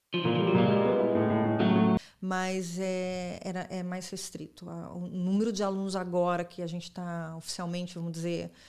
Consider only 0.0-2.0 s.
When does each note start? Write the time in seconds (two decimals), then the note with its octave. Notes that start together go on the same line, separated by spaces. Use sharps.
0.14 F3
0.24 A#2 E3
0.35 F3 G3
0.47 F#3
0.55 A#2 G#3
0.70 G3
0.85 B3
1.00 E4
1.15 A2
1.30 A2
1.45 A2
1.60 F#3 A3
1.76 F#3